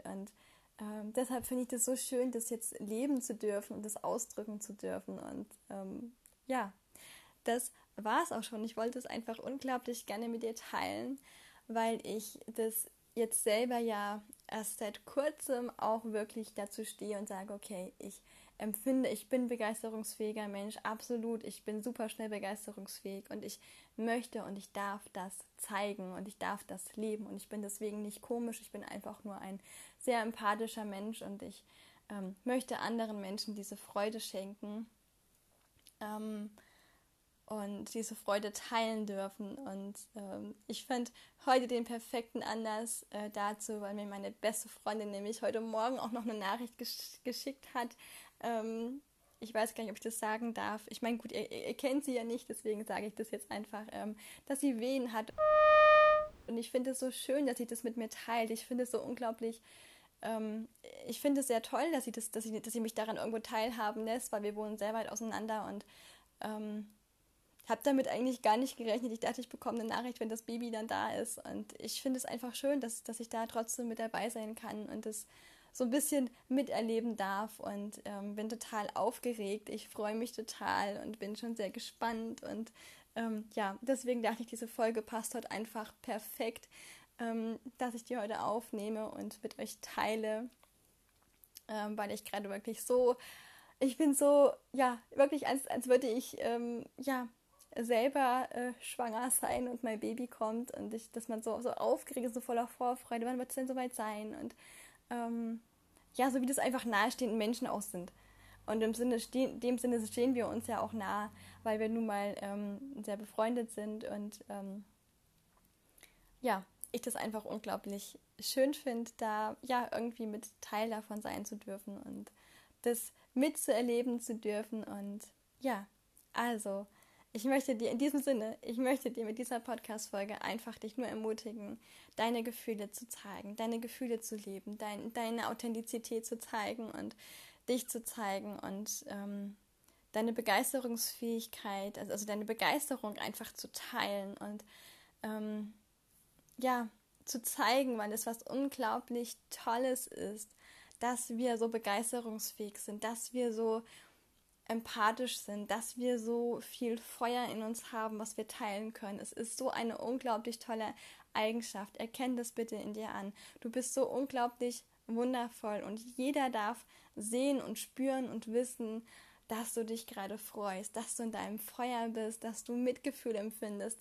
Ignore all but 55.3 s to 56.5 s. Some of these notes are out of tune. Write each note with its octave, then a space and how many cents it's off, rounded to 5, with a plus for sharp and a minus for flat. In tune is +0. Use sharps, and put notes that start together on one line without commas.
D#5 -30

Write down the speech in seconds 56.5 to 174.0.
Und ich finde es so schön, dass sie das mit mir teilt. Ich finde es so unglaublich. Ähm, ich finde es sehr toll, dass sie, das, dass, sie, dass sie mich daran irgendwo teilhaben lässt, weil wir wohnen sehr weit auseinander und ähm, habe damit eigentlich gar nicht gerechnet. Ich dachte, ich bekomme eine Nachricht, wenn das Baby dann da ist. Und ich finde es einfach schön, dass, dass ich da trotzdem mit dabei sein kann und das so ein bisschen miterleben darf und ähm, bin total aufgeregt. Ich freue mich total und bin schon sehr gespannt. Und ähm, ja, deswegen dachte ich, diese Folge passt heute einfach perfekt, ähm, dass ich die heute aufnehme und mit euch teile, ähm, weil ich gerade wirklich so ich bin so, ja, wirklich, als, als würde ich, ähm, ja, selber äh, schwanger sein und mein Baby kommt und ich, dass man so, so aufgeregt ist, so voller Vorfreude, wann wird es denn soweit sein? Und ähm, ja, so wie das einfach nahestehenden Menschen auch sind. Und im Sinne, dem Sinne stehen wir uns ja auch nah, weil wir nun mal ähm, sehr befreundet sind und ähm, ja, ich das einfach unglaublich schön finde, da ja irgendwie mit Teil davon sein zu dürfen und das mitzuerleben zu dürfen und ja, also ich möchte dir in diesem Sinne, ich möchte dir mit dieser Podcast-Folge einfach dich nur ermutigen, deine Gefühle zu zeigen, deine Gefühle zu leben, dein, deine Authentizität zu zeigen und dich zu zeigen und ähm, deine Begeisterungsfähigkeit, also, also deine Begeisterung einfach zu teilen und ähm, ja, zu zeigen, weil es was unglaublich Tolles ist, dass wir so begeisterungsfähig sind, dass wir so empathisch sind, dass wir so viel Feuer in uns haben, was wir teilen können. Es ist so eine unglaublich tolle Eigenschaft. Erkenn das bitte in dir an. Du bist so unglaublich wundervoll und jeder darf sehen und spüren und wissen, dass du dich gerade freust, dass du in deinem Feuer bist, dass du Mitgefühl empfindest,